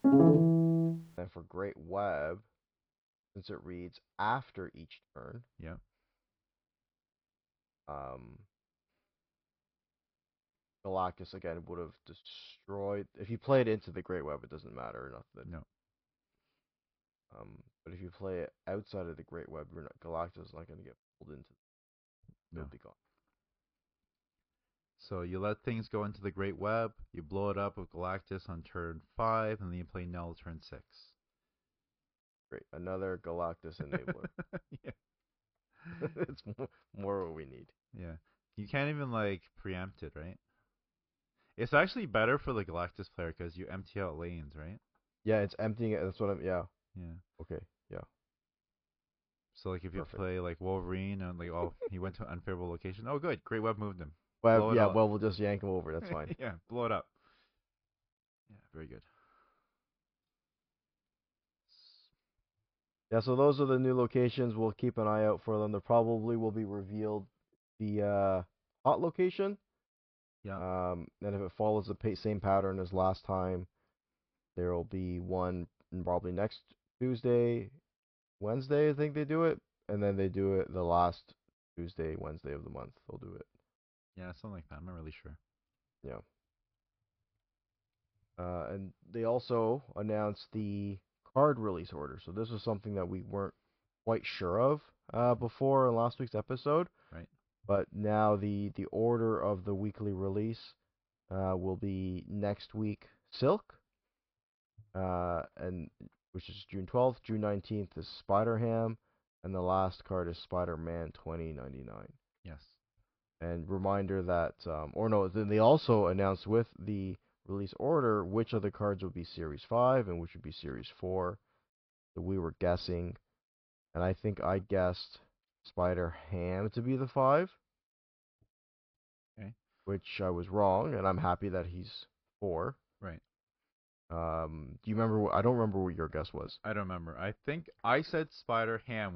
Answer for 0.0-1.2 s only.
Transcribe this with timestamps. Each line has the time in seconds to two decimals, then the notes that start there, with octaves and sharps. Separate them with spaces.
0.04 C#4
0.12 C#3
0.19 E3
0.27 D3
0.35 E3